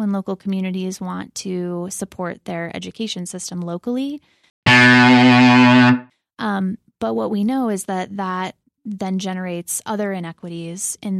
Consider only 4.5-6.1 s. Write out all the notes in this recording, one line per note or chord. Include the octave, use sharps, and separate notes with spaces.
B2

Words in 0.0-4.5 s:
when local communities want to support their education system locally.